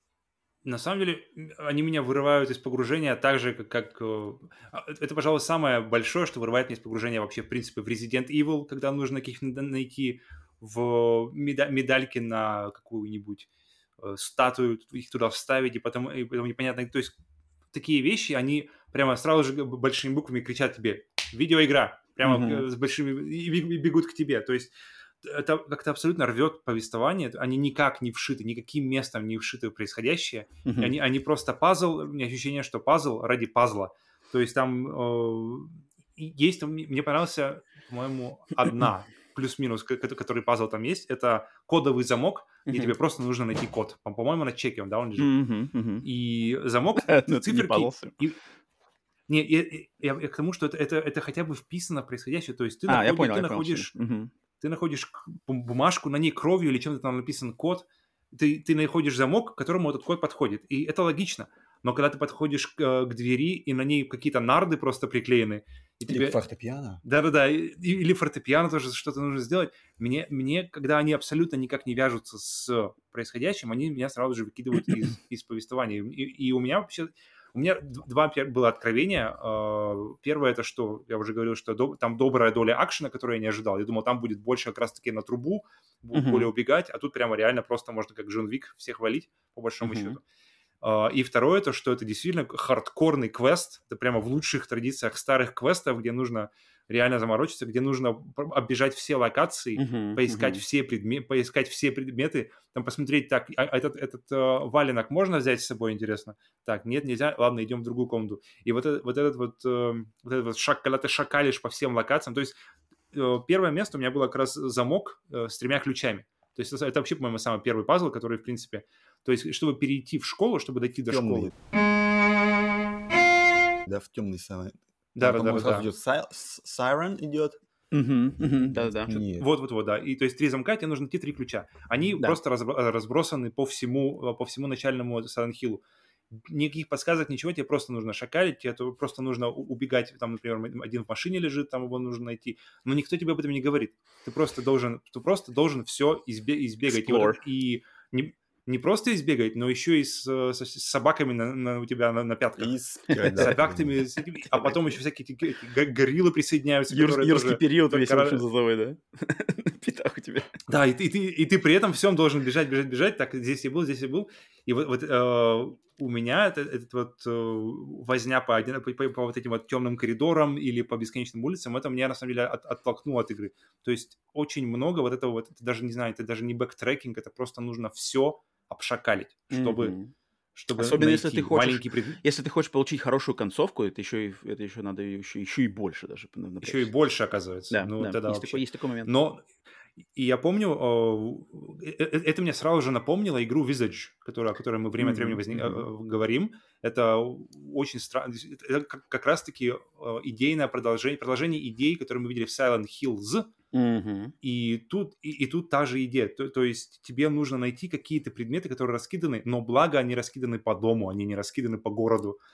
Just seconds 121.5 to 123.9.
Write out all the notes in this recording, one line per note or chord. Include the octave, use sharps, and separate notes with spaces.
G#3
F4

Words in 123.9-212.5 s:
да, в темный самый. Да, да, да. да. идет Siren идет. Да-да-да. Вот-вот-вот, да. И то есть три замка, тебе нужно те три ключа. Они да. просто разбросаны по всему, по всему начальному Hill. Никаких подсказок, ничего, тебе просто нужно шакалить, тебе просто нужно убегать, там, например, один в машине лежит, там его нужно найти, но никто тебе об этом не говорит. Ты просто должен, ты просто должен все избе- избегать. И, вот, и не, не просто избегать, но еще и с, с, с собаками на, на, у тебя на, на пятках. И с, собаками, а потом еще всякие гориллы присоединяются. Юр, юрский период весь раз... зазовой, да? Пятах у тебя. Да, и ты, и, ты, и ты при этом всем должен бежать, бежать, бежать. Так, здесь я был, здесь я был. И вот, вот э, у меня этот, этот вот э, возня по, по, по, по вот этим вот темным коридорам или по бесконечным улицам, это меня на самом деле от, оттолкнуло от игры. То есть очень много вот этого вот, это даже не знаю, это даже не backtracking, это просто нужно все обшакалить, чтобы... Mm-hmm. Чтобы Особенно если ты хочешь, маленький если ты хочешь получить хорошую концовку, это еще и это еще надо еще еще и больше даже. Например. Еще и больше оказывается. Да, ну, да. Тогда есть, такой, есть такой момент. Но и я помню, э, э, это мне сразу же напомнило игру Visage, которую, о которой мы время от времени возник, mm-hmm. говорим. Это очень странно. Это как раз-таки идейное продолжение, продолжение идей, которые мы видели в Silent Hills, Угу. И, тут, и, и тут та же идея. То, то есть тебе нужно найти какие-то предметы, которые раскиданы, но благо они раскиданы по дому, они не раскиданы по городу.